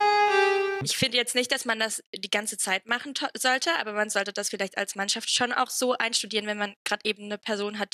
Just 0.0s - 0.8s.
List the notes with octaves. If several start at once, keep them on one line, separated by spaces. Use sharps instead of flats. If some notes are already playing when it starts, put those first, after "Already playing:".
Already playing: G#4
G4